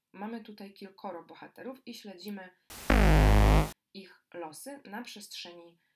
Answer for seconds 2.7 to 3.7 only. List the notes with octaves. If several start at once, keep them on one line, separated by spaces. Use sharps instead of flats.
G#1